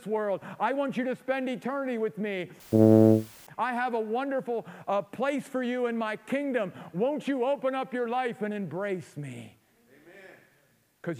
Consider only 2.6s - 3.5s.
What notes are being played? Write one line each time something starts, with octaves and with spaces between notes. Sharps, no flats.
A2